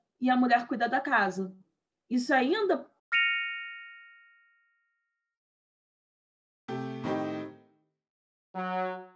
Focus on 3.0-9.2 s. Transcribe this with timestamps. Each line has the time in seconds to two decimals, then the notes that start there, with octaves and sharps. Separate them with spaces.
3.12 F6 A#6 C#7 D#7 F7
6.68 C3 A3 G4
7.04 A2 D#3 C4 D#4 G4
8.55 F#3